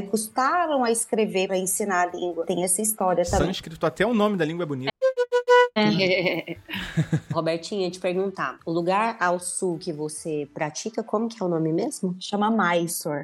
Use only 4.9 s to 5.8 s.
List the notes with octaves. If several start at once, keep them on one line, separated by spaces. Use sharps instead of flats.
C5
B4
B4
B4